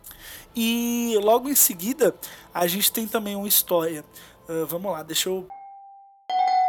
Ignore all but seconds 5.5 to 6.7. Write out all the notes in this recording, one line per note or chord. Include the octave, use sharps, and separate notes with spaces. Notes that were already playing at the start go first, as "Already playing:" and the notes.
Already playing: G5
F#5
G5
F#5